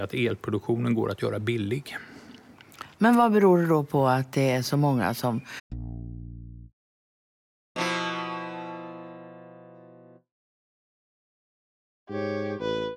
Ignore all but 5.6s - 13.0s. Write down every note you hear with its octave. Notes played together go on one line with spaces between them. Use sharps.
A#1
B2 F3 E4
G#2 G4 C#5
A1 B4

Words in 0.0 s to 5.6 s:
att elproduktionen går att göra billig. Men vad beror det då på att det är så många som